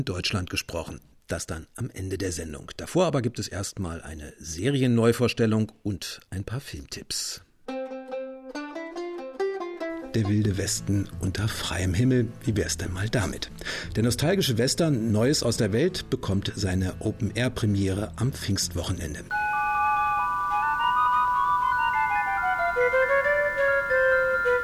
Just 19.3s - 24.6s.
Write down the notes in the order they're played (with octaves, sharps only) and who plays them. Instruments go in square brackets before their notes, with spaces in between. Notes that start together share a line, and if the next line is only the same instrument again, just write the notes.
[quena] G#5 [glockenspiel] F#6
[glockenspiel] D6
D6
D6
B5
D6
[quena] G#5
[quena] A5 [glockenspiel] F#6
[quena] A#5
[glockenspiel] B5
[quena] D#6
[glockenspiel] B5
[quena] D#6
[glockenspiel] B5
[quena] C#6
D6
[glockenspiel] B5
[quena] C6
[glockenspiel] F#6
[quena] A#5
[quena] A5 [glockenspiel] C7
[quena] G#5
[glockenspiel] A6
[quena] G5
[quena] F#5 [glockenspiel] F6
[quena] F5 [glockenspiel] F6
[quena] B4 [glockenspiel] C7
[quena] C5
[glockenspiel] A6
[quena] C#5
[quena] D5 [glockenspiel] A6
[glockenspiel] A6
[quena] C#5
[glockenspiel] F6
[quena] C5 [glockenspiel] A6
[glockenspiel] F6
F6
[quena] B4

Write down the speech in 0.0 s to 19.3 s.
Deutschland, gesprochen. Das dann am Ende der Sendung. Davor aber gibt es erstmal eine Serienneuvorstellung und ein paar Filmtipps. Der wilde Westen unter freiem Himmel. Wie wär's denn mal damit? Der nostalgische Western Neues aus der Welt bekommt seine Open-Air-Premiere am Pfingstwochenende.